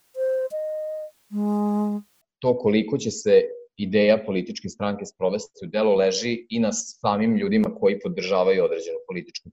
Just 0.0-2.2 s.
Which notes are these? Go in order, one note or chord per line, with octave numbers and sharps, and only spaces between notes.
C5
D#5
G#3